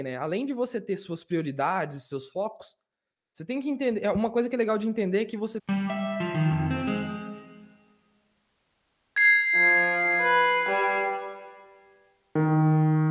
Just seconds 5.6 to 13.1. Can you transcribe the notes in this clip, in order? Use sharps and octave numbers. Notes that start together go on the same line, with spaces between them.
G3
E5
F3
D#3
F2
C4
G#3
G#6 C7
F3
B4
G3
D#3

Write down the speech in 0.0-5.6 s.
né? Além de você ter suas prioridades, seus focos, você tem que entender. É, uma coisa que é legal de entender é que você